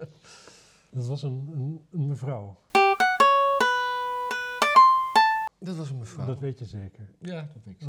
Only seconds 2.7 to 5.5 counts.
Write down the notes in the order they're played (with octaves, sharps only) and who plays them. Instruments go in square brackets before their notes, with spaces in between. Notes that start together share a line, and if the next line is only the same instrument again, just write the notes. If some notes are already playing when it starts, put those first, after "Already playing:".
[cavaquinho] G4
F#5
C#5
B4
B4
D5
C6
A5